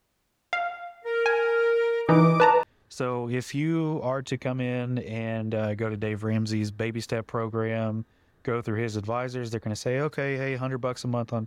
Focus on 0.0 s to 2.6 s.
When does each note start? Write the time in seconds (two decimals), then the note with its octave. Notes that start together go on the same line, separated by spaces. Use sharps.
0.53 F5
1.05 A#4
1.26 G#5
2.09 E3 D#4 D#5 D6
2.40 B4 A5 A#5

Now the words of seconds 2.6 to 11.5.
So if you are to come in and uh, go to Dave Ramsey's baby step program, go through his advisors, they're going to say, okay, hey, 100 bucks a month on